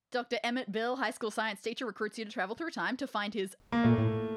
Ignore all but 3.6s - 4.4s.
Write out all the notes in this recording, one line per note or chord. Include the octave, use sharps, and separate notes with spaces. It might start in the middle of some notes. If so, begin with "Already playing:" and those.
A#3
A#2 A3
A2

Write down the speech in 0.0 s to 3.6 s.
Dr. Emmett Bill, high school science teacher, recruits you to travel through time to find his